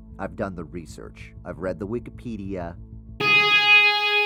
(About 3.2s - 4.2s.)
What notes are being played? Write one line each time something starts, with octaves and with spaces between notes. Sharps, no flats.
G#4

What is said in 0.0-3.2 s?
I've done the research, I've read the Wikipedia.